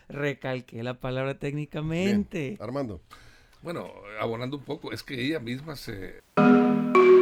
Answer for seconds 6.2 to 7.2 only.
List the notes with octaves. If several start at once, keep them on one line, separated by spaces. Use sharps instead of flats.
E3 G#3 B3 G#4
F#4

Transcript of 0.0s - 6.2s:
recalqué la palabra técnicamente. Armando. Bueno, abonando un poco, es que ella misma se